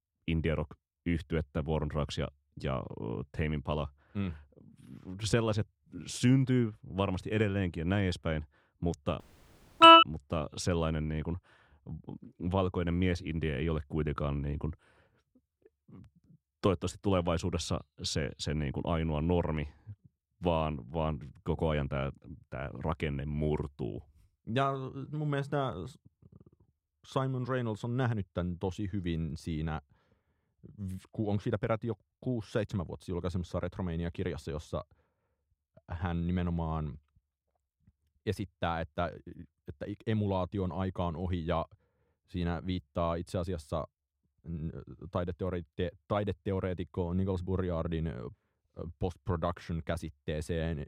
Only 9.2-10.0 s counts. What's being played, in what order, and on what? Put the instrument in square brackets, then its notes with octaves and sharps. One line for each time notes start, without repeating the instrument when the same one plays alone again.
[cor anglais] E4 [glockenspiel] E6 E7 F#7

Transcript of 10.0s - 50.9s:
mutta sellainen niin kuin valkoinen mies Indie ei ole kuitenkaan niin kuin, toivottavasti tulevaisuudessa se, se niin kuin ainoa normi, vaan, vaan koko ajan tämä, tämä rakenne murtuu. Ja mun mielestä Simon Reynolds on nähnyt tämän tosi hyvin siinä, onko siitä peräti jo 6-7 vuotta julkaisemassa Retromania-kirjassa, jossa hän nimenomaan esittää, että, että emulaation aika on ohi ja siinä viittaa itse asiassa taideteoreetikko, taideteoreetikko Nicholas Burjardin post-production käsitteeseen